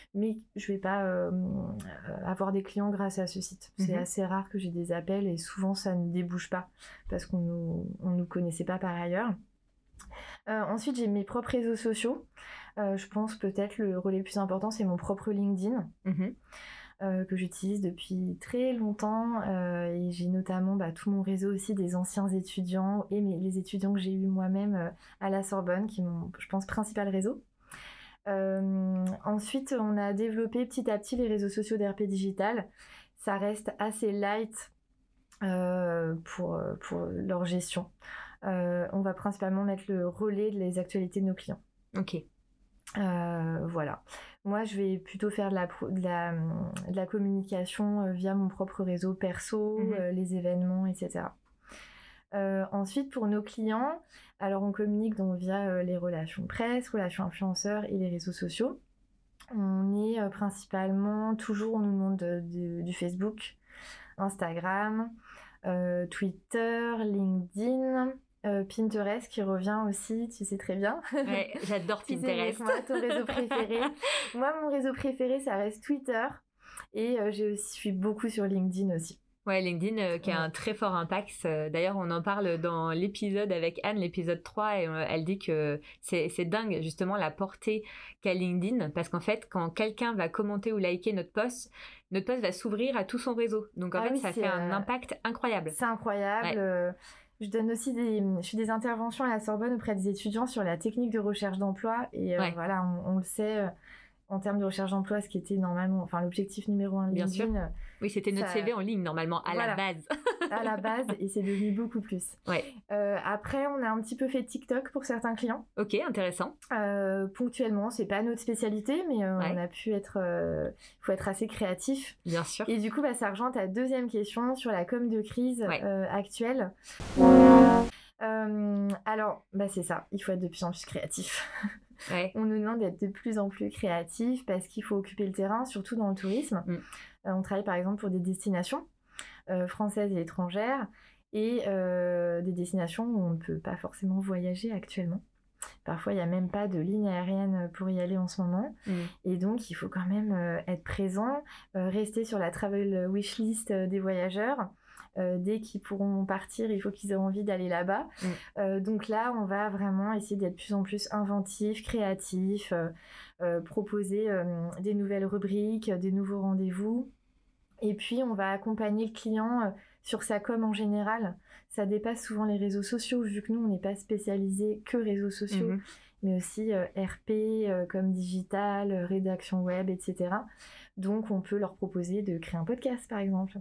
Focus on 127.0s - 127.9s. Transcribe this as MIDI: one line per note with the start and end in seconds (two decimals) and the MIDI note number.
127.19 127.80 42
127.19 127.80 54
127.19 127.80 58
127.19 127.66 60